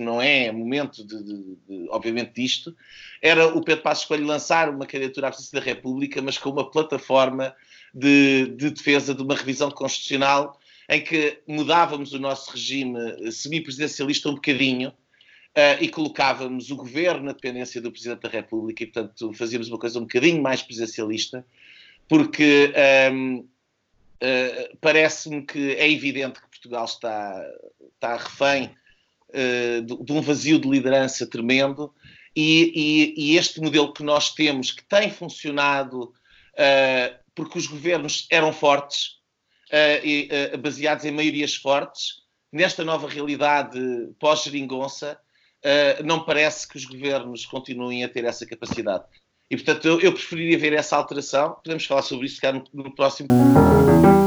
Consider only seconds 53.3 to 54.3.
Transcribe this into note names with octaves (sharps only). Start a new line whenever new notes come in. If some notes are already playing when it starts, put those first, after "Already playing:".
Already playing: B2
C#4
E1
C#3
E2
G3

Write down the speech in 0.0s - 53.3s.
não é momento de, de, de obviamente, disto, era o Pedro Passos Coelho lançar uma candidatura à presidência da República, mas com uma plataforma de, de defesa de uma revisão constitucional em que mudávamos o nosso regime semipresidencialista um bocadinho uh, e colocávamos o governo na dependência do Presidente da República e, portanto, fazíamos uma coisa um bocadinho mais presidencialista, porque um, uh, eh, parece-me que é evidente que Portugal está, está refém uh, de, de, um vazio de liderança tremendo e, e, e, este modelo que nós temos, que tem funcionado porque os governos eram fortes, uh, baseados em maiorias fortes, nesta nova realidade pós-geringonça, uh, não parece que os governos continuem a ter essa capacidade. E, portanto, eu, eu preferiria ver essa alteração. Podemos falar sobre isso no, no próximo